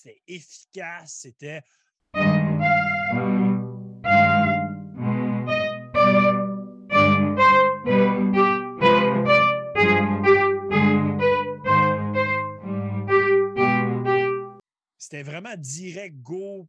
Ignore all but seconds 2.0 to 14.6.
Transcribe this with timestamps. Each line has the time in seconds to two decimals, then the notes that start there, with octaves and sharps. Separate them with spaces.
2.14 G2 D#3 G#3 D#5
2.63 F5
3.10 B2 G3
4.05 G2 D#3 G#3 F5
5.00 B2 G#3
5.47 D#5
5.95 B2 G3 D5
6.91 G2 D3 G#3 D5
7.39 C5
7.85 B2 G3 B4
8.34 G4
8.81 C3 F3 G#3 B4
9.28 D5
9.76 G2 F3 G#3 G#4
10.24 G4
10.71 G2 D3 G#3 G#4
11.19 B4
11.67 G#2 D#3 G#3 C5
12.14 C5
12.61 G#2 G3
13.09 G4
13.56 B2 G#3 G4
14.05 G4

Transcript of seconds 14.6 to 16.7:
c'était vraiment direct, go.